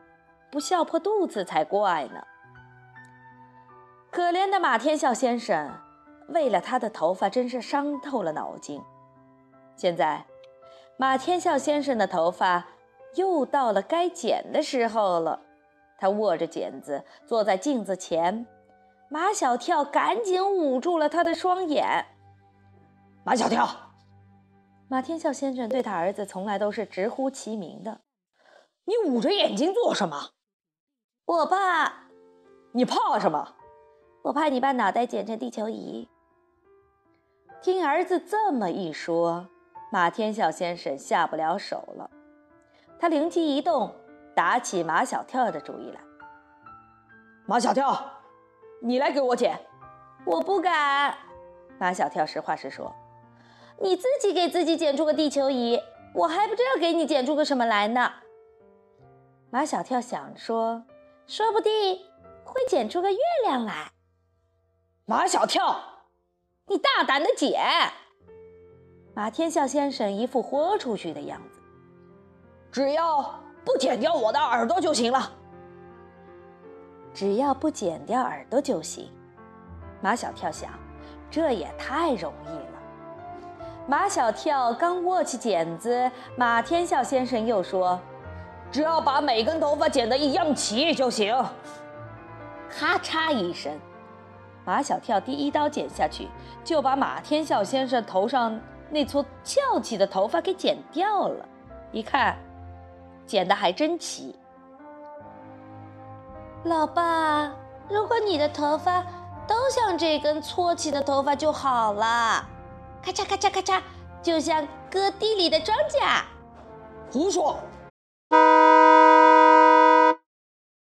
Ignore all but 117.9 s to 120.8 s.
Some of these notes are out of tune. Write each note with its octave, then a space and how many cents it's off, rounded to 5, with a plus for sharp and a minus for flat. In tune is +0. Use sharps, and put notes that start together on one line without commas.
D#4 +20 B4 +0